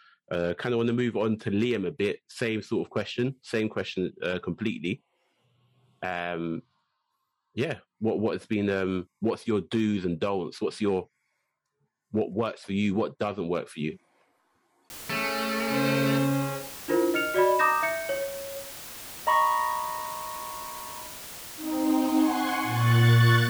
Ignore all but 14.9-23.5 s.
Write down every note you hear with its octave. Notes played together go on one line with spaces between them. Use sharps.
A3 C#4 G#4
C#3 C5
D4 E4 F4 A#4 C5
D#5 F6 C#7 F7
F#4 D5 D#5 B5
A#5 D6 D#6 G6 A#6 E7
E5 G6 C#7
C#5
D#5 A#5 B5 C#6 A#6
C4 D#4
F#5 G#5 C6 C#6
A#2 C#6 F#6 A6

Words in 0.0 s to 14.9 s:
Uh, kind of want to move on to Liam a bit. Same sort of question, same question uh, completely. Um, yeah, what what's been um, what's your do's and don'ts? What's your what works for you? What doesn't work for you?